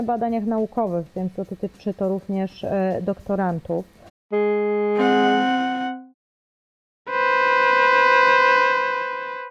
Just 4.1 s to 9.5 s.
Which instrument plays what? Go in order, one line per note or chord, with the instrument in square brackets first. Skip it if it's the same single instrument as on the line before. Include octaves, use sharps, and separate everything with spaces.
[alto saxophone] G#3
[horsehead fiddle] C4 F#5
[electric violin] B4 C5